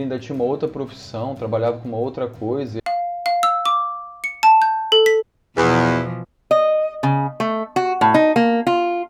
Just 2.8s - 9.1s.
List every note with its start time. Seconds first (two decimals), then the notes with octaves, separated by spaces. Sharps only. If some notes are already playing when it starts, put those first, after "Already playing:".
2.86 F5
3.26 F5
3.43 E6
3.66 D6
4.24 C#7
4.43 A5
4.62 G6
4.92 A4
5.06 B6
5.57 E2 B2 E3 F3
6.51 D#5
7.03 C#3
7.40 A3
7.76 F#4
8.01 A2
8.14 D#4
8.36 A#3
8.67 F4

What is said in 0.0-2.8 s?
ainda tinha uma outra profissão, trabalhava com uma outra coisa,